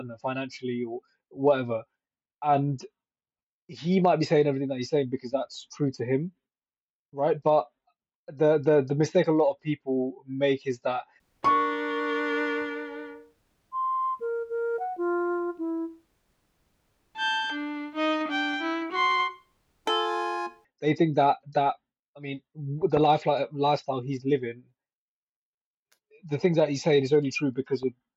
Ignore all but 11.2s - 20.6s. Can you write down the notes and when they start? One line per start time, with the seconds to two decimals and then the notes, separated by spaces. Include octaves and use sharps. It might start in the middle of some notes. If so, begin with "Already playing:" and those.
11.44 D4 A#4 C#6
13.72 C6
14.20 A#4
14.50 A#4
14.79 F#5
14.98 F4
15.59 E4
17.17 A5 G6
17.52 D4
17.95 D#4 D#5
18.27 D4 G5
18.61 E4
18.92 F#4 C6
19.87 F4 A4 G#5